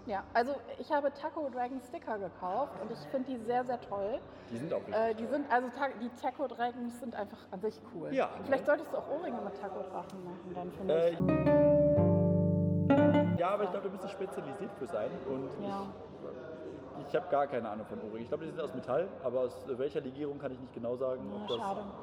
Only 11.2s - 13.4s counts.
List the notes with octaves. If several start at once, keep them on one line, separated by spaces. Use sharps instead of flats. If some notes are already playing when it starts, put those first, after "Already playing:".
Already playing: D#2 C#3 F#3
D#4
D4
G2 D3 F3
C#4
G#2 F3 D4
D4